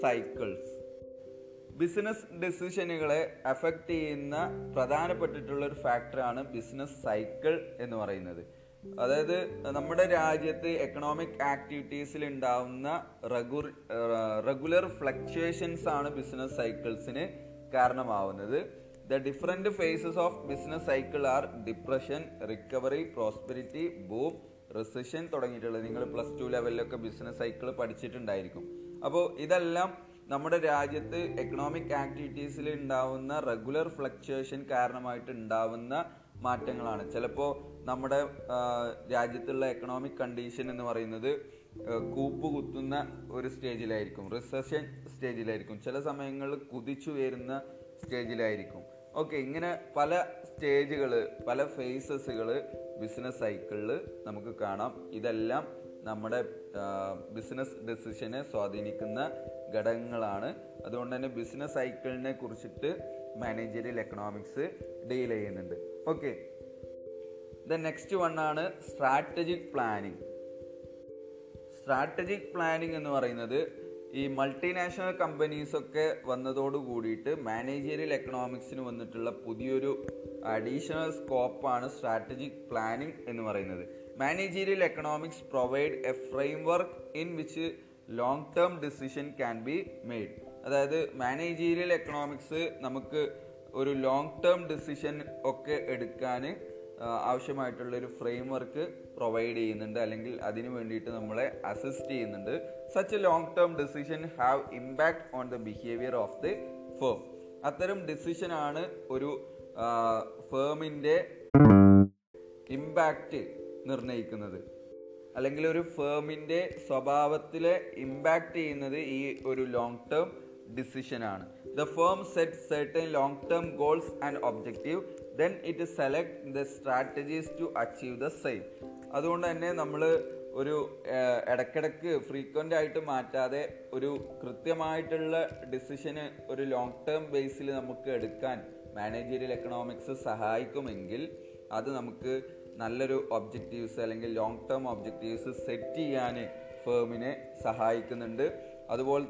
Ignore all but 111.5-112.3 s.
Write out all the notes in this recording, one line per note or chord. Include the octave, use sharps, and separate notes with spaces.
C#3
D3
A2
G2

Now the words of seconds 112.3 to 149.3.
ഇമ്പാക്റ്റ് നിർണയിക്കുന്നത്. അല്ലെങ്കിൽ ഒരു ഫേമിന്റെ സ്വഭാവത്തിൽ ഇമ്പാക്റ്റ് ചെയ്യുന്നത് ഈ ഒരു ലോങ് ടേം ഡിസിഷൻ ആണ്. The firm set certain long term goals and objective then it select the strategies to achieve the same അതുകൊണ്ട് തന്നെ നമ്മൾ ഒരു ഇടക്കിടക്ക് ഫ്രീക്വന്റ് ആയിട്ട് മാറ്റാതെ ഒരു കൃത്യമായിട്ടുള്ള ഡിസിഷന് ഒരു ലോങ് ടേം ബേസിൽ നമുക്ക് എടുക്കാൻ മാനേജീരിയൽ എക്കണോമിക്സ് സഹായിക്കുമെങ്കിൽ അത് നമുക്ക് നല്ലൊരു ഒബ്ജക്റ്റീവ്സ് അല്ലെങ്കിൽ ലോങ് ടേം ഒബ്ജക്റ്റീവ്സ് സെറ്റ് ചെയ്യാൻ ഫേമിനെ സഹായിക്കുന്നുണ്ട്. അതുപോലെ